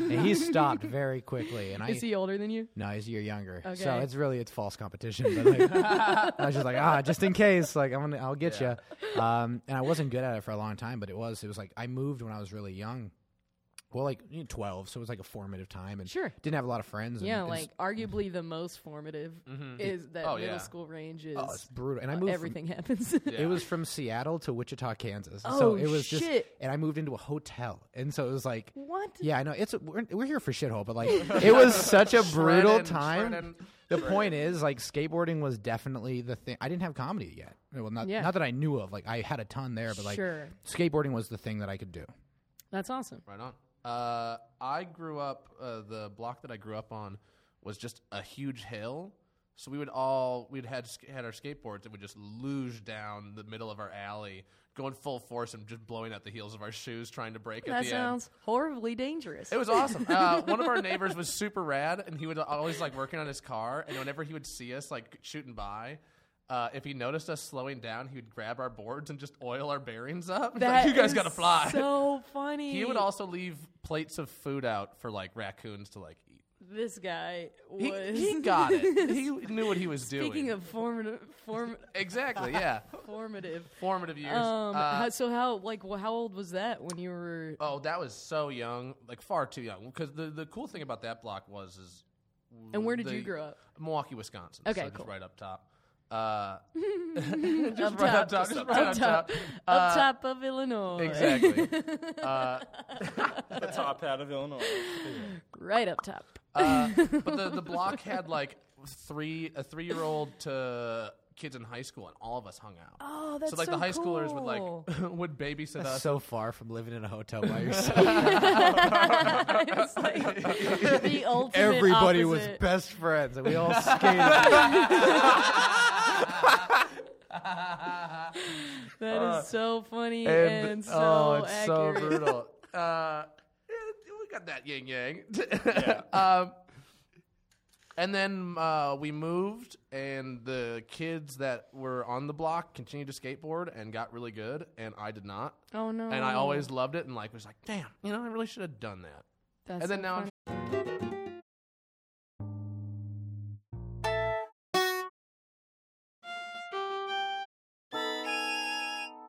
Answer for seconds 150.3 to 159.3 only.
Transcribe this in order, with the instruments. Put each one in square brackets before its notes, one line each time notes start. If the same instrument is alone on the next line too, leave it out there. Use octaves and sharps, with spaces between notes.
[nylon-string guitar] E2 A#2 F#3 F4
G#2 C4 D4 F#4 G4 E5
E3 F#4 A4 A#4 D#5
A#2 A3 A#3 F4
G4
F4
[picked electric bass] G#2 D4
A#1 A#2
[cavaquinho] A4 A5 [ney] E5
[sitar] F#4
[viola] F5
G4
G5
[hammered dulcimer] B3 D#4 A4 [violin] B5 A6
[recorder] G#5 [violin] D#7 F7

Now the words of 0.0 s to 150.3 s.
and he stopped very quickly. And I, Is he older than you? no, he's a year younger. Okay. So it's really, it's false competition. But like, I was just like, ah, just in case, like, I'm to, I'll get Yeah. you. Um, and I wasn't good at it for a long time, but it was, it was like, I moved when I was really young. Well, like you know, 12, so it was like a formative time, and Sure. didn't have a lot of friends. And, Yeah, and like arguably the most formative mm-hmm. is that Oh, middle yeah. school range is oh, it's brutal. And I moved from- everything happens. Yeah. It was from Seattle to Wichita, Kansas. Oh, so it was just, shit. and I moved into a hotel, and so it was like, what? yeah, I know it's we're, we're here for shithole, but like it was such a brutal Shredding, time. shredding. The point is, like skateboarding was definitely the thing. I didn't have comedy yet. Well, not Yeah. not that I knew of. Like I had a ton there, but like Sure. skateboarding was the thing that I could do. That's awesome. Right on. Uh, I grew up. Uh, the block that I grew up on was just a huge hill. So we would all we'd had had our skateboards and would just luge down the middle of our alley, going full force and just blowing out the heels of our shoes, trying to break at That the sounds horribly dangerous. It was awesome. Uh, one of our neighbors was super rad, and he would always like working on his car. And whenever he would see us like shooting by, uh, if he noticed us slowing down, he would grab our boards and just oil our bearings up. That like, you guys got to fly. So funny. He would also leave plates of food out for like raccoons to like eat. This guy He, was. he got it. He knew what he was doing. Speaking of formative, form, exactly, yeah, formative. formative years. Um, Uh, how, so how like wh- how old was that when you were? oh, that was so young, like far too young. Because the the cool thing about that block was is. And where did the- you grow up? Milwaukee, Wisconsin. Okay, so cool. right up top. Uh, up right up top, top, just up, right up top, top. up Uh, top of Illinois. exactly. uh, The top hat of Illinois. right up top. Uh, but the, the block had like three a three year old to kids in high school, and all of us hung out. Oh, that's so like so the high schoolers would like would babysit That's us. so far from living in a hotel by yourself. It's like the ultimate Everybody was best friends, and we all skated. That is so funny and, so oh, it's accurate. so brutal. uh, we got that yin yang. um, and then uh, we moved, and the kids that were on the block continued to skateboard and got really good, and I did not. Oh no! And I always loved it, and like was like, damn, you know, I really should have done that. That's and then so now funny.